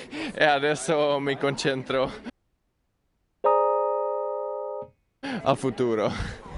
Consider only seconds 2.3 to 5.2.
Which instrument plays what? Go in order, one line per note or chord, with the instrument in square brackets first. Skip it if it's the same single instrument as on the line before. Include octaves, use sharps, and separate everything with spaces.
[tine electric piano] G#4 C5 D5 G#5 A#5 D#6